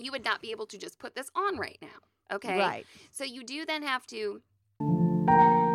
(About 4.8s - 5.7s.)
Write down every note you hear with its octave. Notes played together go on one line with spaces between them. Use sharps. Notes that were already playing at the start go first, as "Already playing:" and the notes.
Already playing: D3 A3 A5
F3
A#3 G5 A#5